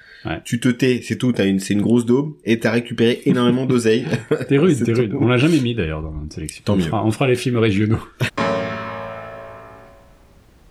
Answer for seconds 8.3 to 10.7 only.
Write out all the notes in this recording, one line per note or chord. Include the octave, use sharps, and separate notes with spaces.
A1 F#2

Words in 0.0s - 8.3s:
Ouais. tu te tais, c'est tout. T'as une, c'est une grosse daube et t'as récupéré énormément d'oseille. t'es rude, C'est t'es rude. On l'a jamais mis d'ailleurs dans notre sélection. Tant on, mieux. Fera, on fera les films régionaux.